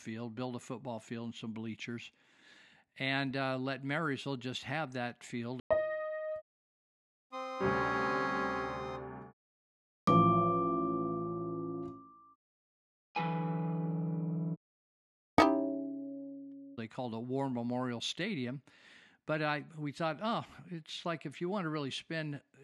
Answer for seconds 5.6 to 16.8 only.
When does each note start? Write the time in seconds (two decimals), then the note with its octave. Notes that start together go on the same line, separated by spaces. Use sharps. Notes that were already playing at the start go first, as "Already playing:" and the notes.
5.71 D#5
7.32 C4 C6 D#6
7.60 D2 C3 G3 C#4
10.07 A1 F3 D6
13.16 D3 E3 F#3 B4 G#5
15.38 C#4 D#4 E4 G4